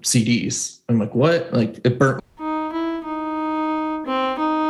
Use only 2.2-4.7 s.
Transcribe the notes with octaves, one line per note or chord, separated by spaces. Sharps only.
D#4
E4
D#4
C4
D#4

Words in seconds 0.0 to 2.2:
CDs. I'm like, what? Like it burnt